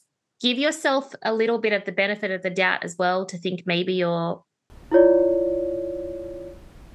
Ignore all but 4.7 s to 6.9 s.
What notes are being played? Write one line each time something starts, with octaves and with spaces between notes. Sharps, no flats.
E4 F4 C#5 D5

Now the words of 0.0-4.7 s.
give yourself a little bit of the benefit of the doubt as well to think maybe you're